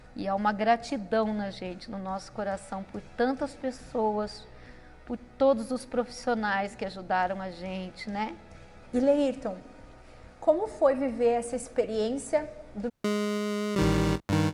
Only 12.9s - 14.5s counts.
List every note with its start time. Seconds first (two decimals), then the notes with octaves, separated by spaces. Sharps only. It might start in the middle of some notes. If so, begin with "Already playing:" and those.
13.04 G#3
13.76 A1 D#3 G3
14.29 G2 D#3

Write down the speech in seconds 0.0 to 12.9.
e há uma gratidão na gente, no nosso coração, por tantas pessoas, por todos os profissionais que ajudaram a gente, né? E Leirton, como foi viver essa experiência do